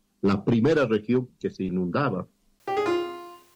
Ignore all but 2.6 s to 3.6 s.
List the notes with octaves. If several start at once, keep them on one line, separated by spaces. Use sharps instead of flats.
G4
G#4
F4